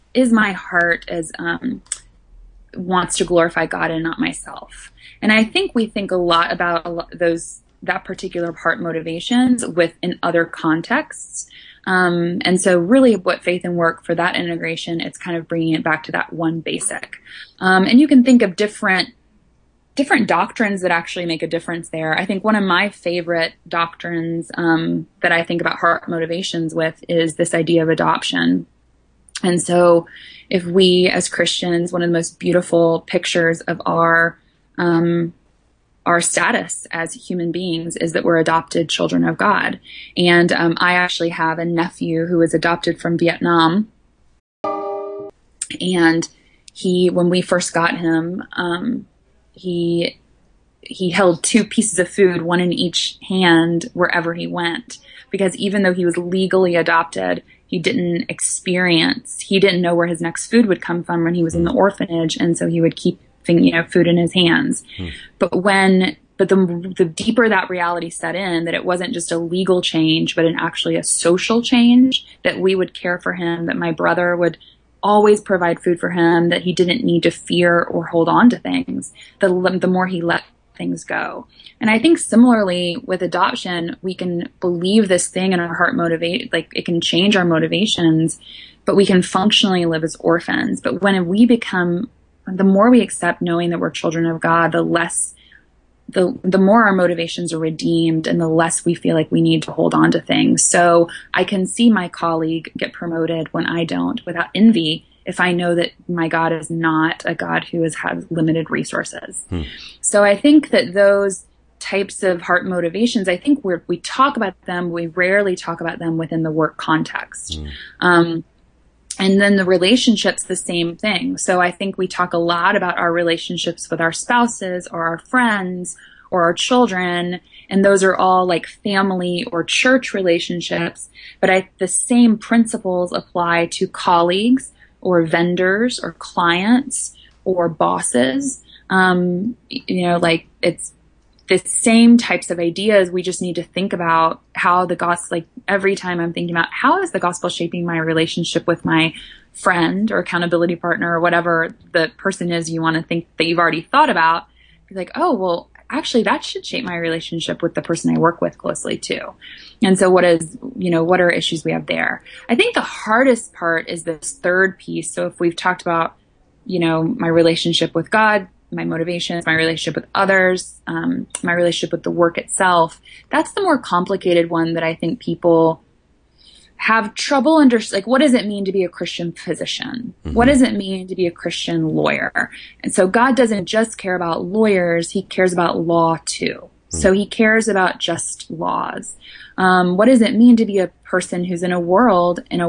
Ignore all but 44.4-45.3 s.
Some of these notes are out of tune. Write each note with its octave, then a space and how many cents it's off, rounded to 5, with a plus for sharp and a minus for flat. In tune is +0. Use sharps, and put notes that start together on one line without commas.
D#4 +0 G4 +40 D5 +0